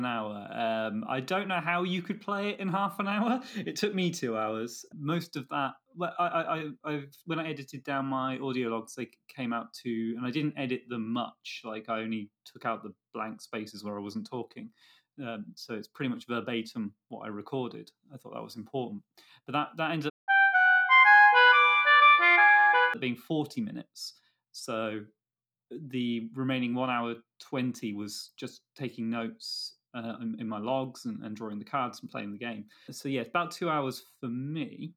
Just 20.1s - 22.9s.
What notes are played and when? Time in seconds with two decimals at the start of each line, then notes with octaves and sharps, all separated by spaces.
20.29 G5
20.54 F#5
20.90 C6
21.05 G#5
21.35 B4
21.53 D6
21.86 D5
22.02 D6
22.22 F4
22.38 G#5
22.74 B4